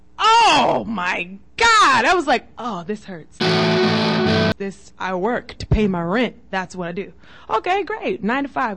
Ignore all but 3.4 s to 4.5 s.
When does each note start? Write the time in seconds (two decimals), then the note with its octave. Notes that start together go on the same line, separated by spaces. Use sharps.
3.41 A2 E3 A3 F#4
3.83 A2 E3 A3
4.25 G2 E3 A3